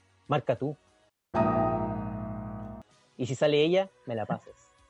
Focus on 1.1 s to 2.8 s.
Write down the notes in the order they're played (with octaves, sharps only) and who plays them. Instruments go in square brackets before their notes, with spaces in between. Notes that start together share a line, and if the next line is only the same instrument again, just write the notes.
[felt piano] A#1 G#2 E5 G5 A#5 D#6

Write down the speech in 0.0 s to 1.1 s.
Marca tú.